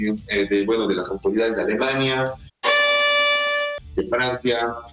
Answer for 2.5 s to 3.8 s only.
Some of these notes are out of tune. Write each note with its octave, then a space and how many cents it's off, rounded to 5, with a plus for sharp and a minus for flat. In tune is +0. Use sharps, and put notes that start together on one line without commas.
D5 -15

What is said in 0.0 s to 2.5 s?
eh, de, bueno, de las autoridades de Alemania,